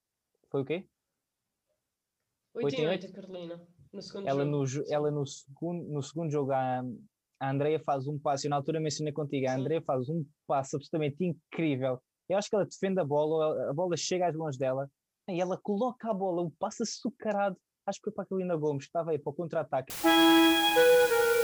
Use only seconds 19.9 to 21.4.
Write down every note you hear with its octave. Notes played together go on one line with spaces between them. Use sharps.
E4 G#5
B4
A#4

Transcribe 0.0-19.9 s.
Foi o quê? 8 em 8, Carolina. No segundo ela jogo. No, ela no segundo, no segundo jogo, a, a Andrea faz um passo, eu na altura mencionei contigo, a Andrea faz um passo absolutamente incrível eu acho que ela defende a bola, a bola chega às mãos dela e ela coloca a bola, um passo açucarado. Acho que foi para a Carolina Gomes, que estava aí para o contra-ataque.